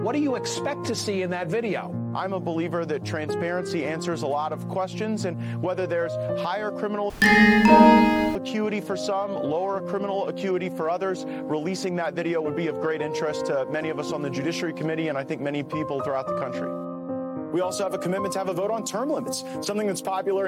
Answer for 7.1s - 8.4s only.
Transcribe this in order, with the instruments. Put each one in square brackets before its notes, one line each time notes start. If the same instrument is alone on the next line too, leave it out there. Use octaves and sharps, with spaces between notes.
[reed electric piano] G#3 A3 [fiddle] G#4 [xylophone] A6 A#6 C7
[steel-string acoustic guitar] A#3 D#4 D#5 [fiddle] G#4 [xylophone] A#5